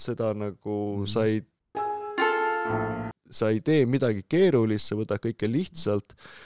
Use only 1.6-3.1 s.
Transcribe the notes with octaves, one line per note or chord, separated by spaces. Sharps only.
G#4 G#5 E6
F4 G4 A4
A#1 A2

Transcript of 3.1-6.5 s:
sa ei tee midagi keerulist, sa võtad kõike lihtsalt